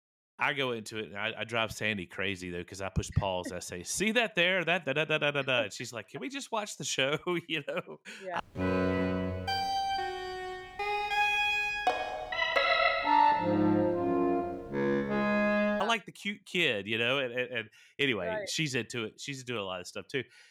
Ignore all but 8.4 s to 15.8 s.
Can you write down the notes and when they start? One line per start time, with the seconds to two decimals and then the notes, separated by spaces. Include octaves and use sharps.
8.56 F#2 B4
9.48 G5
9.98 F#4
10.79 G#4
11.10 G#5
11.87 D#5 F#5
12.32 E5 B5
12.56 C#5 E5 F5 E6
13.05 D4 A5 A#5
13.37 G#2 F3
13.93 F#2 F4
14.68 C#2
15.08 G#3